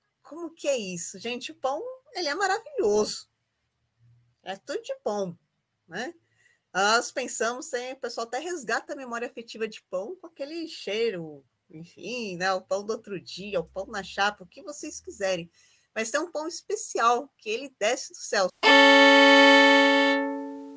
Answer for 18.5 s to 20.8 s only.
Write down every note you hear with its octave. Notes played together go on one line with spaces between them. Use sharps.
C#4 A4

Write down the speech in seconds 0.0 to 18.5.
como que é isso? Gente, o pão, ele é maravilhoso. É tudo de bom, né? Nós pensamos, o pessoal até resgata a memória afetiva de pão com aquele cheiro enfim, né, o pão do outro dia, o pão na chapa, o que vocês quiserem. Mas tem um pão especial, que ele desce do céu.